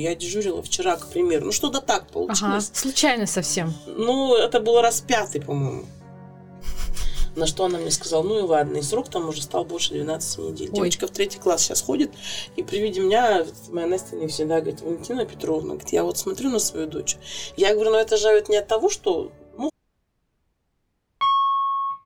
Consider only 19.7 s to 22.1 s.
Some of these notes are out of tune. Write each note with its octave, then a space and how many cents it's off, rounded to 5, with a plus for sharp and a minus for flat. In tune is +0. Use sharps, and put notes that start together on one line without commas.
C#6 -20